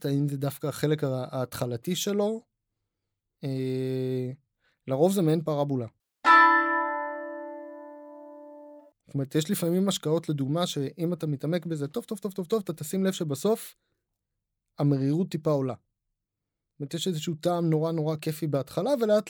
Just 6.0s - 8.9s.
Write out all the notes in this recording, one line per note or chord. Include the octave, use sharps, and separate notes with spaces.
D4 E4 A5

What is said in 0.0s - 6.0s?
האם זה דווקא החלק הה- ההתחלתי שלו. אה, לרוב זה מעין פרבולה.